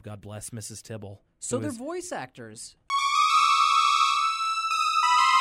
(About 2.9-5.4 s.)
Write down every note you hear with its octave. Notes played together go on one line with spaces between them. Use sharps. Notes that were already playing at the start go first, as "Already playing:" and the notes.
Already playing: C#6
D6
D#6
E6
D#6
B5
C6